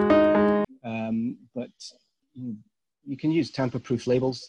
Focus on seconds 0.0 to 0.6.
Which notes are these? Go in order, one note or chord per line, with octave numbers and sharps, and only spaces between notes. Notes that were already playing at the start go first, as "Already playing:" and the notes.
Already playing: G#3 F#4
D#4
G#3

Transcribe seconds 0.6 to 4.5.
um, but you, you, can use tamper-proof labels.